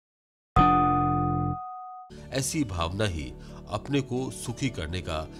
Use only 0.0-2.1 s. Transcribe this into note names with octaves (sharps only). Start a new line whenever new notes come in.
F1 F3 D4 F#5 D#6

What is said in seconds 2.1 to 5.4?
ऐसी भावना ही अपने को सुखी करने का